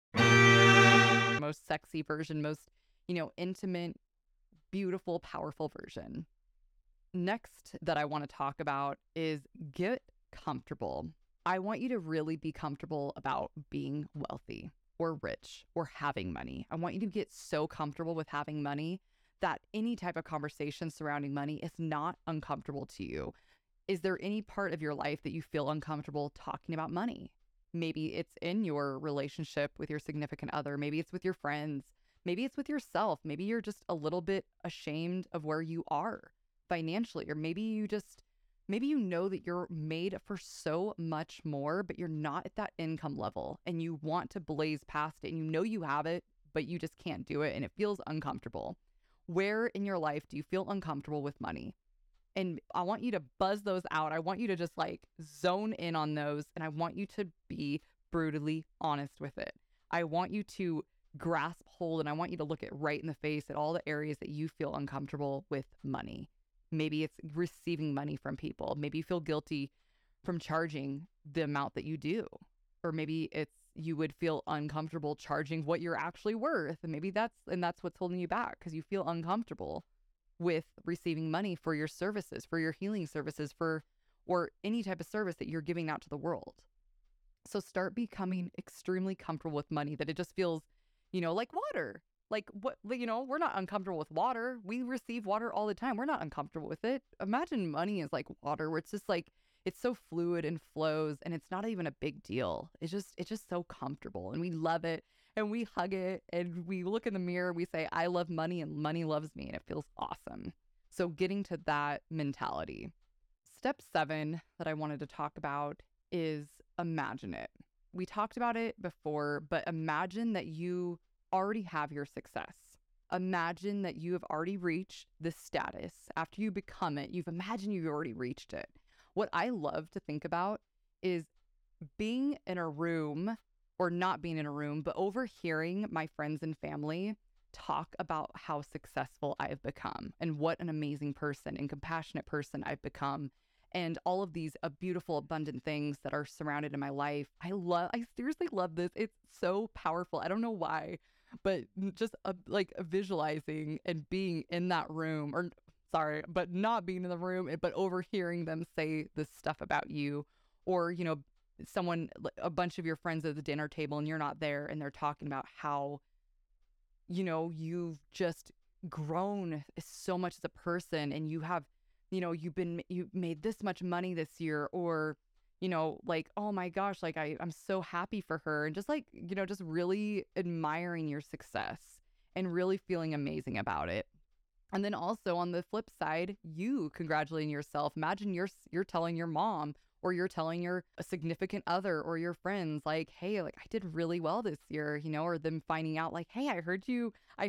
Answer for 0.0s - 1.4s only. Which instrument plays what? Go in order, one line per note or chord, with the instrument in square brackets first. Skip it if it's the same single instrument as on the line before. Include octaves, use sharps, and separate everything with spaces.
[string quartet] A#2 G4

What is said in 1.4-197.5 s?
most sexy version, most, you know, intimate, beautiful, powerful version. Next, that I want to talk about is get comfortable. I want you to really be comfortable about being wealthy or rich or having money. I want you to get so comfortable with having money that any type of conversation surrounding money is not uncomfortable to you. Is there any part of your life that you feel uncomfortable talking about money? Maybe it's in your relationship with your significant other. Maybe it's with your friends. Maybe it's with yourself. Maybe you're just a little bit ashamed of where you are financially, or maybe you just, maybe you know that you're made for so much more, but you're not at that income level and you want to blaze past it and you know you have it, but you just can't do it and it feels uncomfortable. Where in your life do you feel uncomfortable with money? And I want you to buzz those out. I want you to just like zone in on those. And I want you to be brutally honest with it. I want you to grasp hold and I want you to look it right in the face at all the areas that you feel uncomfortable with money. Maybe it's receiving money from people. Maybe you feel guilty from charging the amount that you do. Or maybe it's you would feel uncomfortable charging what you're actually worth. And maybe that's and that's what's holding you back because you feel uncomfortable with receiving money for your services, for your healing services, for or any type of service that you're giving out to the world. So start becoming extremely comfortable with money that it just feels, you know, like water. Like what, you know, we're not uncomfortable with water. We receive water all the time. We're not uncomfortable with it. Imagine money is like water where it's just like it's so fluid and flows and it's not even a big deal. It's just it's just so comfortable and we love it and we hug it and we look in the mirror, and we say, I love money and money loves me. And it feels awesome. So, getting to that mentality. Step seven that I wanted to talk about is imagine it. We talked about it before, but imagine that you already have your success. Imagine that you have already reached this status. After you become it, you've imagined you've already reached it. What I love to think about is being in a room or not being in a room, but overhearing my friends and family talk about how successful I've become and what an amazing person and compassionate person I've become and all of these uh, beautiful abundant things that are surrounded in my life. I love I seriously love this. It's so powerful. I don't know why, but just uh, like visualizing and being in that room or sorry, but not being in the room but overhearing them say this stuff about you or you know someone a bunch of your friends at the dinner table and you're not there and they're talking about how you know you've just grown so much as a person and you have you know you've been you made this much money this year or you know like oh my gosh like I, i'm so happy for her and just like you know just really admiring your success and really feeling amazing about it. And then also on the flip side you congratulating yourself. Imagine you're you're telling your mom or you're telling your significant other or your friends like hey like i did really well this year you know or them finding out like hey i heard you i